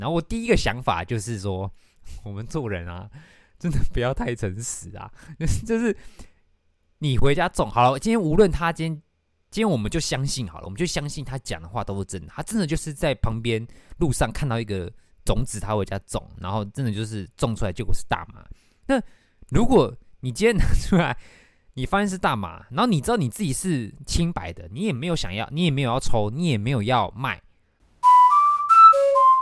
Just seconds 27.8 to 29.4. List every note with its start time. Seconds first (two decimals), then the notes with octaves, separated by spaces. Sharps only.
28.04 B5
28.30 D6
28.70 E6
28.93 C#5
29.15 C6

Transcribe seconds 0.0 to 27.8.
然后我第一个想法就是说，我们做人啊，真的不要太诚实啊，就是你回家种好了，今天无论他今天今天我们就相信好了，我们就相信他讲的话都是真的，他真的就是在旁边路上看到一个种子，他回家种，然后真的就是种出来结果是大麻。那如果你今天拿出来，你发现是大麻，然后你知道你自己是清白的，你也没有想要，你也没有要抽，你也没有要卖。